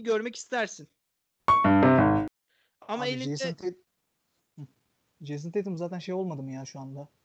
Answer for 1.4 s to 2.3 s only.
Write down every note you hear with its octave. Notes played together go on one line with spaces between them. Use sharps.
C#6
G2
C3
G#1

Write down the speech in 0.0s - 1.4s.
görmek istersin.